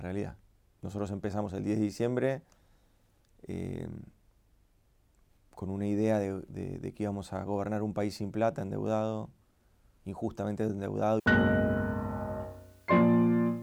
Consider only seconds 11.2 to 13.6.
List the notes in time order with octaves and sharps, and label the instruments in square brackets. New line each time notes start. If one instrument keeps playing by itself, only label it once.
[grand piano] F#1 B1 G#2 F#6 A#6
A#2 F3 D5 C6 C7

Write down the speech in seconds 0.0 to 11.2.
realidad. Nosotros empezamos el 10 de diciembre eh, con una idea de, que íbamos a gobernar un país sin plata, endeudado, injustamente endeudado,